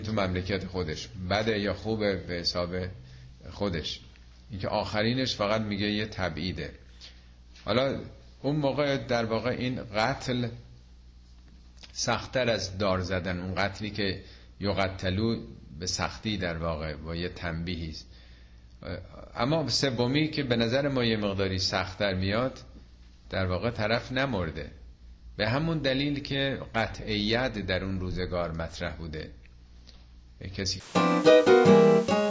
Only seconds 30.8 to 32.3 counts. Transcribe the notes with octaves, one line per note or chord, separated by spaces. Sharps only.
F3 B3 C4 D4 E4
D#4 E4 G4 B4 D5 D#5
B3 F4 F#4 A#4
E3 G3 G#3 A#3 E4
G#3 C#5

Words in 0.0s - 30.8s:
تو مملکت خودش. بده یا خوبه به حساب خودش. اینکه آخرینش فقط میگه یه تبعیده. حالا اون موقع در واقع این قتل سختتر از دار زدن. اون قتلی که یقتلو به سختی در واقع با یه تنبیهی است. اما سومی که به نظر ما یه مقداری سختتر میاد در واقع طرف نمرده. به همون دلیل که قطعیت در اون روزگار مطرح بوده. کسی